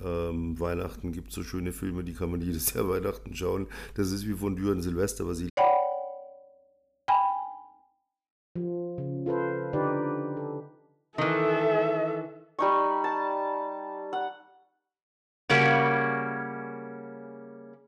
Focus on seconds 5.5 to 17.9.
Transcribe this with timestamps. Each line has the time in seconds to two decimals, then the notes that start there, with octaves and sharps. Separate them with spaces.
5.57 C#5 D5 F#5 G5 B5
7.08 G5 G#5 B5
8.56 F3
8.98 C#3
9.26 F4 A4 B4 C5
9.73 D3 D#4 G4 B4 D5
10.37 A4
11.18 D#3 E3 A4 E5
12.59 G3 D#4 C#6
13.04 A5
14.13 F#5
15.49 C#3 G3 A#3 C#4 F#4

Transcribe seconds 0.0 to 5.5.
Ähm, Weihnachten gibt so schöne Filme, die kann man jedes Jahr Weihnachten schauen. Das ist wie von Düren Silvester, was ich